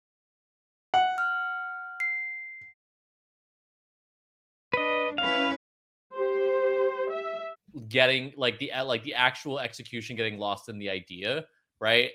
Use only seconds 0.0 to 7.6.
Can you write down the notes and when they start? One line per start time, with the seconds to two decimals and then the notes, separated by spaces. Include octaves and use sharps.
0.94 F#5
1.18 F6
2.00 C7
4.73 D4 B4 D#5
5.18 C#4 E4 B4 F5
6.15 G4 C5
7.11 E5